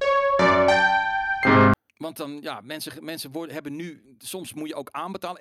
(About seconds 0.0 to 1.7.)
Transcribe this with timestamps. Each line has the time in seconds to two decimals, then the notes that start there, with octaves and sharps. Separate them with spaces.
0.01 C#5
0.39 F#2 D5
0.68 G5 A5
1.43 G#2 C3 C7